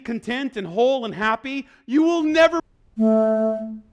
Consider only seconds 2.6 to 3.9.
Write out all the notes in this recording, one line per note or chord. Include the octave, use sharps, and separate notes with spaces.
A3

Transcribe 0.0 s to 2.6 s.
content and whole and happy, you will never